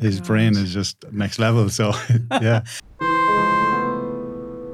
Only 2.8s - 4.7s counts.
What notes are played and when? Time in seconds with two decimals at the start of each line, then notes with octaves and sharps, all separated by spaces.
3.01 E3 C5
3.28 G#3
3.37 F3
3.61 A3
3.72 B3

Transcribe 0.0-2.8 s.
His brain is just next level. So yeah.